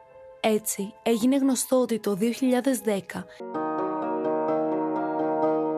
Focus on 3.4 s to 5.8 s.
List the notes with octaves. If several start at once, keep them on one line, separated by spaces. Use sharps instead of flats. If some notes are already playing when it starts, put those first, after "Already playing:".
Already playing: F#3 A#3
D#3 D#5
F#3
A#3
D#3
D#3 E5
F#3
A#3 F5
D#3
D#3 D#5